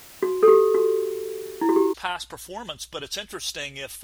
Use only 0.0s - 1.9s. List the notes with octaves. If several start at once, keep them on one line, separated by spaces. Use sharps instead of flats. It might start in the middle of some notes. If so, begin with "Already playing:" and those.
F#4
A4
G4
F#4
E4
F#4
G4